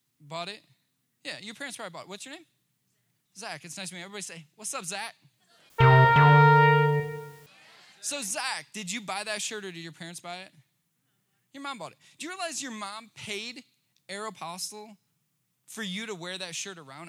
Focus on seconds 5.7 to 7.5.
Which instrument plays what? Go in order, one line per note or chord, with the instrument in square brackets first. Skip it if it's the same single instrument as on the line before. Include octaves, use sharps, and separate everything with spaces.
[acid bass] C3 [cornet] A#4
[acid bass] D3